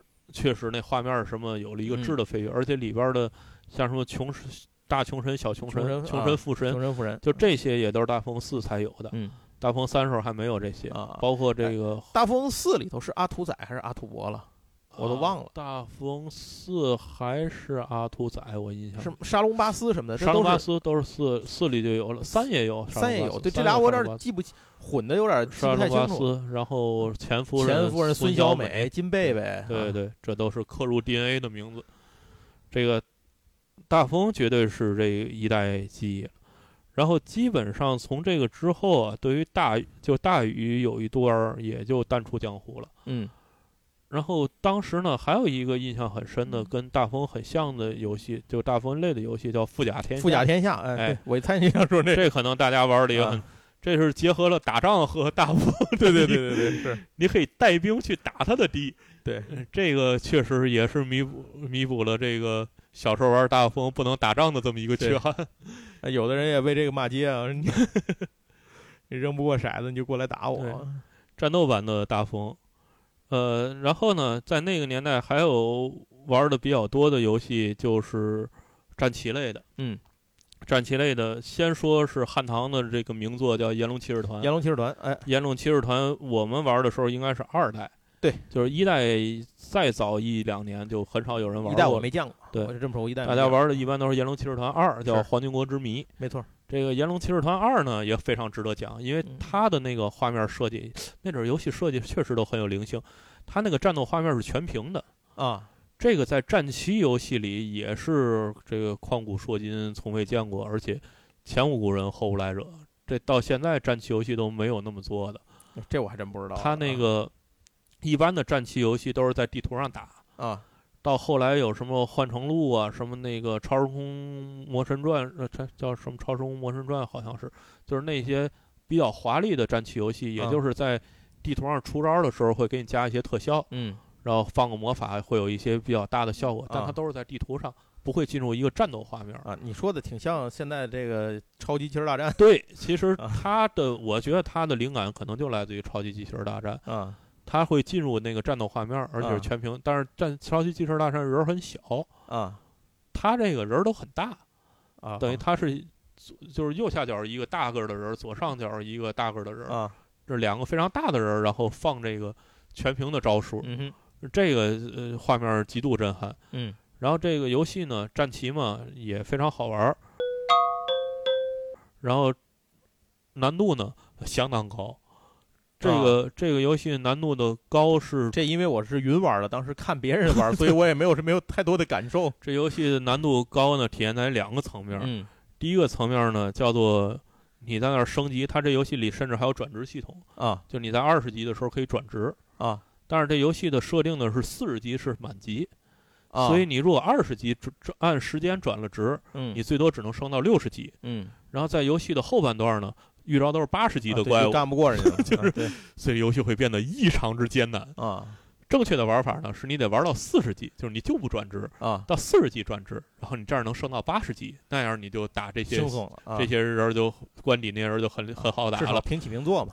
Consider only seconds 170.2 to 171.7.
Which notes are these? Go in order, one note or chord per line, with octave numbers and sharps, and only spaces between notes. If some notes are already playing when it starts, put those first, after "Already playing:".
Already playing: B4
F5 C#6 D#6
C5
C5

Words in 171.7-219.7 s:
然后难度呢相当高。这个这个游戏难度的高是这，因为我是云玩的，当时看别人玩， 所以我也没有是没有太多的感受。这游戏的难度高呢，体现在两个层面。嗯，第一个层面呢，叫做你在那儿升级，它这游戏里甚至还有转职系统啊，就你在二十级的时候可以转职啊。但是这游戏的设定呢是四十级是满级，啊，所以你如果二十级转转按时间转了职，嗯，你最多只能升到六十级，嗯，然后在游戏的后半段呢。遇着都是八十级的怪物，干不过人家， 就是所以游戏会变得异常之艰难。啊。正确的玩法呢，是你得玩到四十级，就是你就不转职啊，到四十级转职，然后你这儿能升到八十级，那样你就打这些轻松了，这些人就关底那些人就很很好打了，平起平坐嘛。